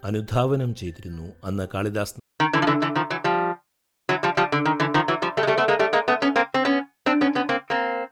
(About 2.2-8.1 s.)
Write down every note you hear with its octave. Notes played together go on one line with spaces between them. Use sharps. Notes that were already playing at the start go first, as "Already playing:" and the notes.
D#3
D3 E3
F3
D3 E3
D3 E3
D#3 F3
E3 F#3
F3 G3
E3 F#3
F3 G3
F3 G3
D3
D#3
D3 E3
D#3 F3
E3 F#3
F3 G3
G3 A3
G#3
G3 A3
A3 B3
G#3 A#3
G3 A3
G#3 A#3
A3 B3
B3 C#4
A#3 C4
C4
B3 C#4
C4 D4
B3 C#4
B3 C#4
A#3 C4
A#3 C4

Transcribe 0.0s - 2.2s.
അനുധാവനം ചെയ്തിരുന്നു. അന്ന് കാളിദാസ്